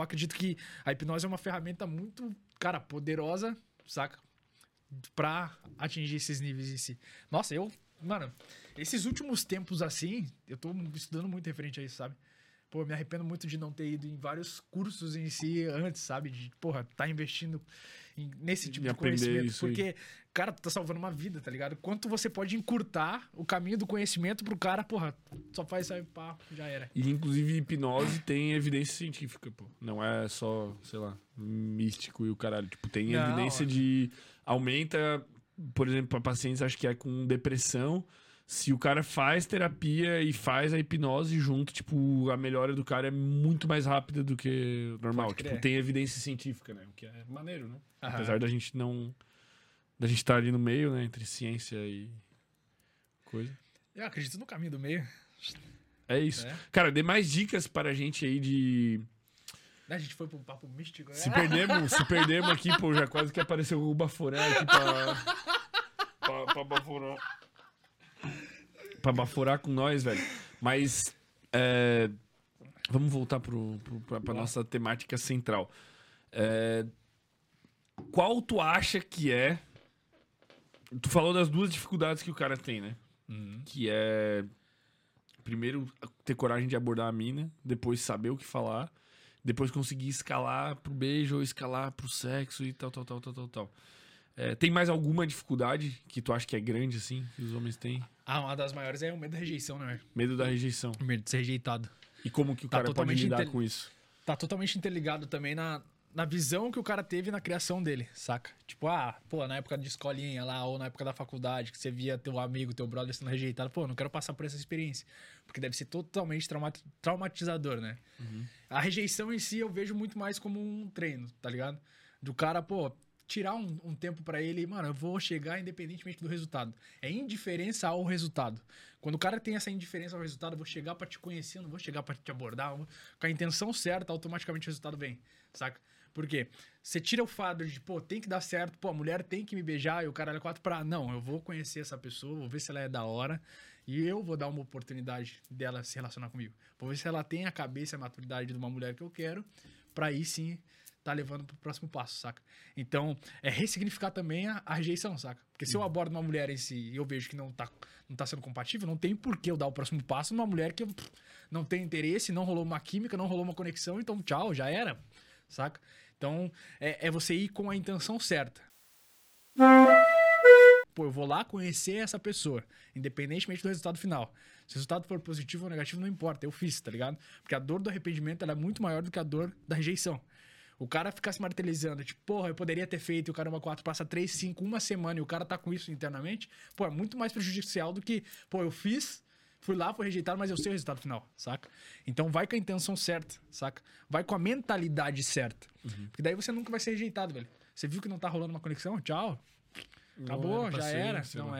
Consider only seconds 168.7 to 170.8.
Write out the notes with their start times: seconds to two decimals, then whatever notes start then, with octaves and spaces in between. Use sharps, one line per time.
169.58 C4
169.87 E5
170.43 B4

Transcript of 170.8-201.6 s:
Pô, eu vou lá conhecer essa pessoa, independentemente do resultado final. Se o resultado for positivo ou negativo, não importa, eu fiz, tá ligado? Porque a dor do arrependimento é muito maior do que a dor da rejeição. O cara ficar se martelizando, tipo, porra, eu poderia ter feito, e o caramba 4 passa 3, 5, uma semana e o cara tá com isso internamente, pô, é muito mais prejudicial do que, pô, eu fiz, fui lá, fui rejeitado, mas eu sei o resultado final, saca? Então vai com a intenção certa, saca? Vai com a mentalidade certa. Porque daí você nunca vai ser rejeitado, velho. Você viu que não tá rolando uma conexão? Tchau. Acabou, pra já era. Não lá.